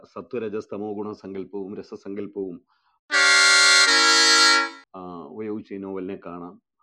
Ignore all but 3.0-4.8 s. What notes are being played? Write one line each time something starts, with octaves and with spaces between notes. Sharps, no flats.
D4 G4 C#5 F5
C#4 E4 A#4